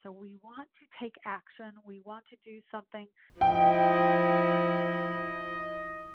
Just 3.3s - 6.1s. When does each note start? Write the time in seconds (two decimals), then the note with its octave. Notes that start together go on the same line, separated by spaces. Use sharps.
3.41 F3 E4 D#5 G5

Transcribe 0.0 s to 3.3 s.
So we want to take action. We want to do something